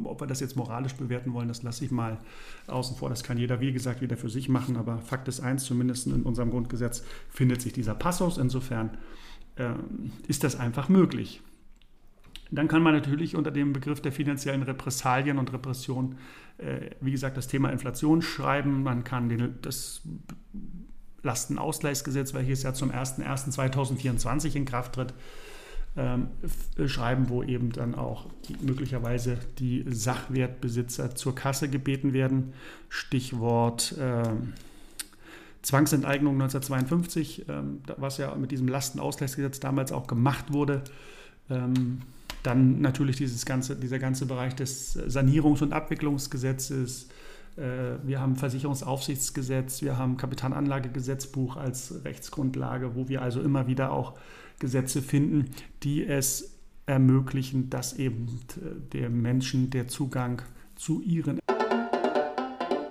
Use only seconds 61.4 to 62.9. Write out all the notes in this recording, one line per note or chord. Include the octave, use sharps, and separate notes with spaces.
A3 A4
A3 A4
A#3 A#4
F3 F4
D#3 D#4
D3 D4
C4
F3 F4
D3 D4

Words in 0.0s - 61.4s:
ob wir das jetzt moralisch bewerten wollen, das lasse ich mal außen vor. Das kann jeder, wie gesagt, wieder für sich machen. Aber Fakt ist eins, zumindest in unserem Grundgesetz findet sich dieser Passus. Insofern ist das einfach möglich. Dann kann man natürlich unter dem Begriff der finanziellen Repressalien und Repression, äh, wie gesagt, das Thema Inflation schreiben. Man kann den, das Lastenausgleichsgesetz, welches ja zum 01.01.2024 in Kraft tritt, ähm, schreiben, wo eben dann auch möglicherweise die Sachwertbesitzer zur Kasse gebeten werden. Stichwort äh, Zwangsenteignung 1952, ähm, was ja mit diesem Lastenausgleichsgesetz damals auch gemacht wurde. Ähm, dann natürlich dieses ganze, dieser ganze Bereich des Sanierungs- und Abwicklungsgesetzes, äh, wir haben Versicherungsaufsichtsgesetz, wir haben Kapitalanlagegesetzbuch als Rechtsgrundlage, wo wir also immer wieder auch Gesetze finden, die es ermöglichen, dass eben äh, der Menschen der Zugang zu ihren